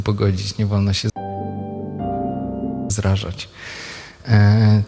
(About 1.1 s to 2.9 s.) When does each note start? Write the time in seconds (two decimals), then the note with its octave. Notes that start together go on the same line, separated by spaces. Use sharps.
1.16 G2 G5
1.37 D3 A3
1.58 G2
1.79 D3 A3
1.99 C2 F5
2.20 C3 A3
2.41 C2
2.62 C3 A3